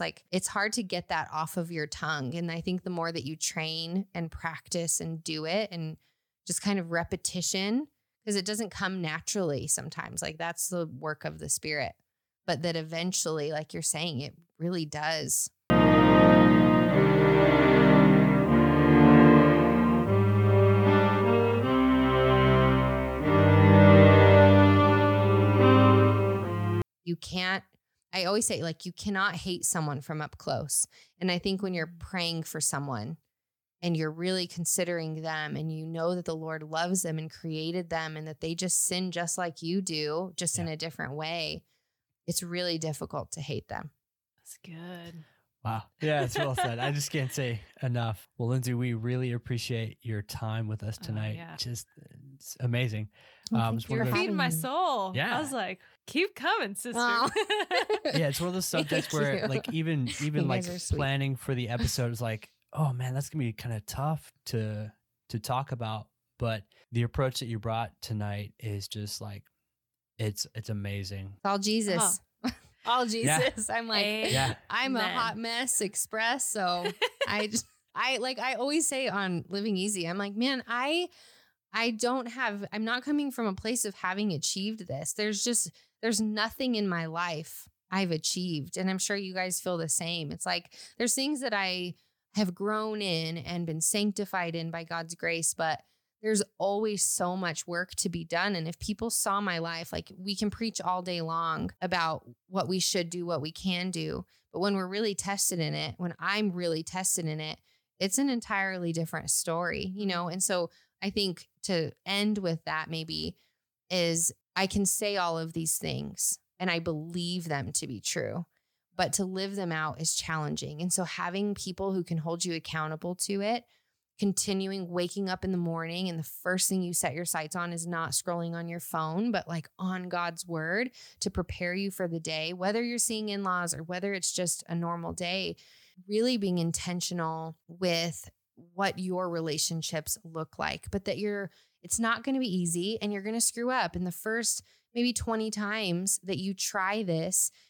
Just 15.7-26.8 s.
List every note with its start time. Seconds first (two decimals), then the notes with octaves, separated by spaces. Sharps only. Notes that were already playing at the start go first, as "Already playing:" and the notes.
Already playing: C2 A#2 F3 D#4
16.89 C2 C3 D#3 G3 D4
18.47 D#2 D3 F3
20.06 G#2 G3
20.86 D4
21.25 A#3
21.64 C2 C3 G3 C4
23.23 G2 D#3 G3 D4
24.82 G#2 G3
25.62 C4
26.40 G#2 F3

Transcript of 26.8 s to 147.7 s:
You can't I always say, like, you cannot hate someone from up close. And I think when you're mm. praying for someone, and you're really considering them and you know that the Lord loves them and created them and that they just sin just like you do, just yeah. in a different way, it's really difficult to hate them. That's good. Wow. Yeah, it's well said. I just can't say enough. Well, Lindsey, we really appreciate your time with us tonight. Oh, yeah. Just it's amazing. Um, You're feeding my soul. Yeah. I was like, keep coming, sister. Oh. yeah, it's one of those subjects where you. like even even like planning for the episode is like oh man, that's gonna be kind of tough to to talk about. But the approach that you brought tonight is just like it's it's amazing. It's all Jesus. Oh. all Jesus. Yeah. I'm like, yeah. I'm a hot mess express. So I just I like I always say on Living Easy, I'm like, man, I I don't have I'm not coming from a place of having achieved this. There's just there's nothing in my life I've achieved. And I'm sure you guys feel the same. It's like there's things that I have grown in and been sanctified in by God's grace, but there's always so much work to be done. And if people saw my life, like we can preach all day long about what we should do, what we can do. But when we're really tested in it, when I'm really tested in it, it's an entirely different story, you know? And so I think to end with that, maybe is I can say all of these things and I believe them to be true but to live them out is challenging. And so having people who can hold you accountable to it, continuing waking up in the morning and the first thing you set your sights on is not scrolling on your phone, but like on God's word to prepare you for the day, whether you're seeing in laws or whether it's just a normal day, really being intentional with what your relationships look like, but that you're It's not going to be easy and you're going to screw up. In the first maybe 20 times that you try this